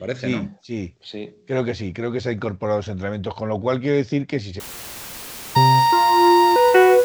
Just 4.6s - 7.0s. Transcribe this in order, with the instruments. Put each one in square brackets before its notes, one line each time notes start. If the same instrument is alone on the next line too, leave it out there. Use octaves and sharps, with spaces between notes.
[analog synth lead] C3 [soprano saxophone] A#5
[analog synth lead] F4
B4
[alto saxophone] F#4 [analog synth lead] B4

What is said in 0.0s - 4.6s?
parece, sí, ¿no? Sí, sí, creo que sí, creo que se ha incorporado los entrenamientos. Con lo cual quiero decir que si se